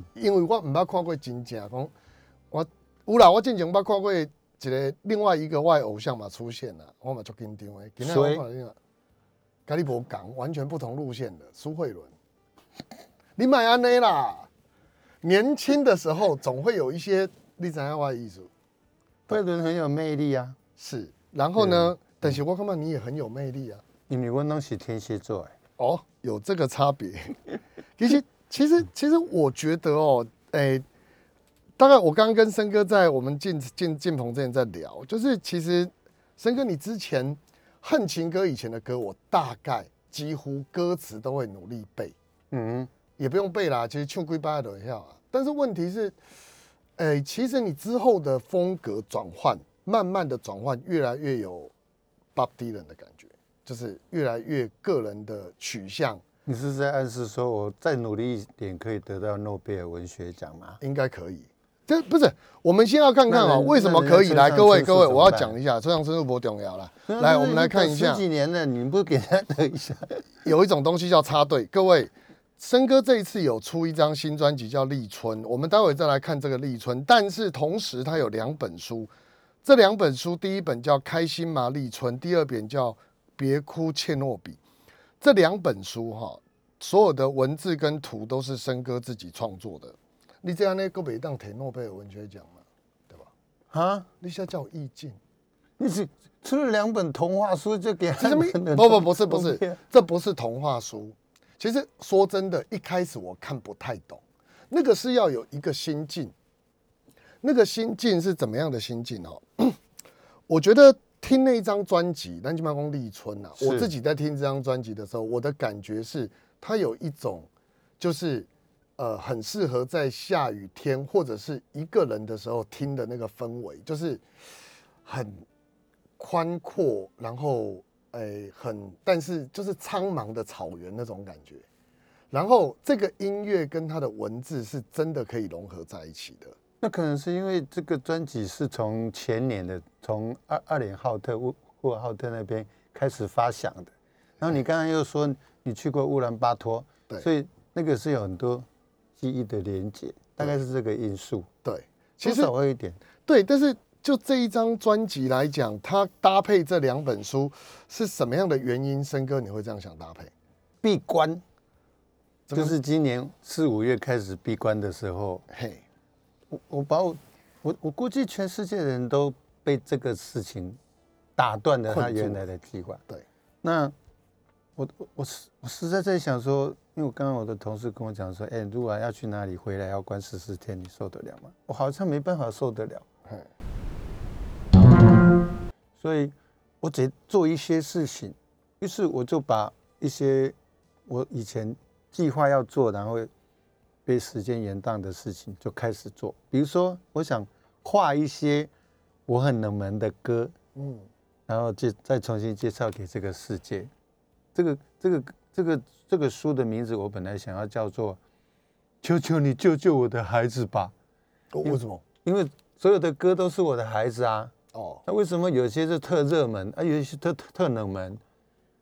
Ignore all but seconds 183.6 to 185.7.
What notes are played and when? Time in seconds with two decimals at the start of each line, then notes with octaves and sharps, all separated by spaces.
184.73 F#2
184.82 B2
184.91 F3
185.00 A2
185.09 F3